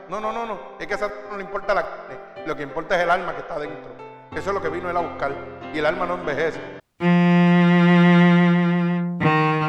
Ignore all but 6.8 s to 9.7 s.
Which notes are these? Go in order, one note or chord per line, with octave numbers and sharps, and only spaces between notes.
F3
D#3